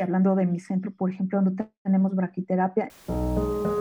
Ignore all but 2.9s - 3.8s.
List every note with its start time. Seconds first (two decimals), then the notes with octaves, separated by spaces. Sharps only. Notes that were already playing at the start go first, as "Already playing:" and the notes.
3.08 B1
3.37 G#3
3.65 G#3